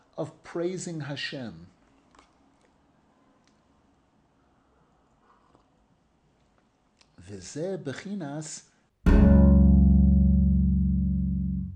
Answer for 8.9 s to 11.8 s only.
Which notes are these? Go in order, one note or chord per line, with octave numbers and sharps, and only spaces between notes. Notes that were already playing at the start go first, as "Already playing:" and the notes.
C#2 F#2